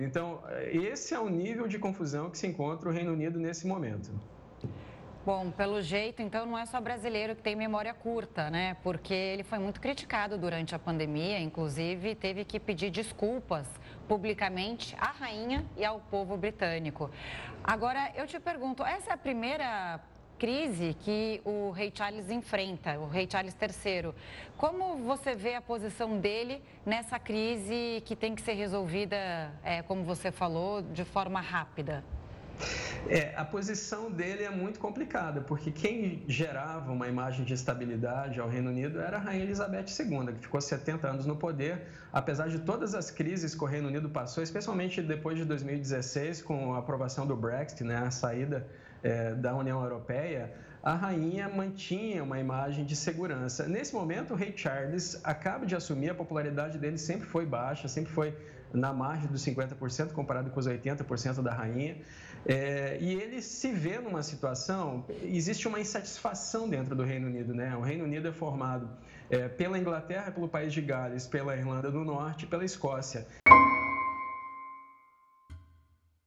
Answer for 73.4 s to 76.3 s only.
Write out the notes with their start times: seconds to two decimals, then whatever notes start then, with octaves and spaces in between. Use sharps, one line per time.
73.46 C6 C#7